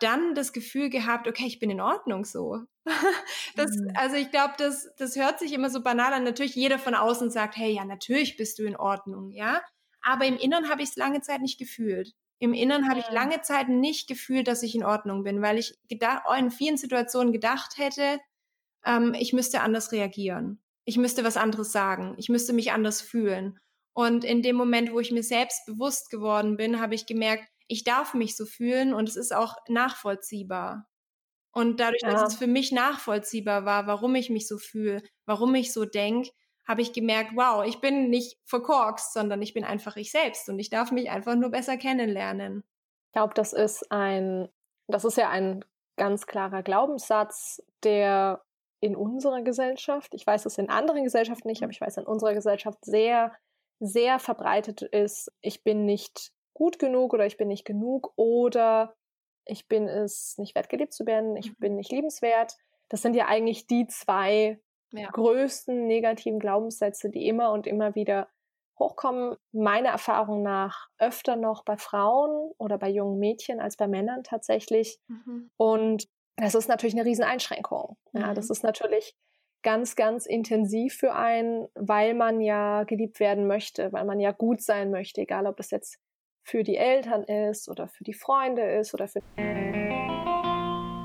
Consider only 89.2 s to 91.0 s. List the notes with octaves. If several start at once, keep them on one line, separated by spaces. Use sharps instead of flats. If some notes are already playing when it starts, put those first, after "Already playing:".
A#2 F3 G#3
G3
G#3
C4
E4
F4
A#2 F3 F4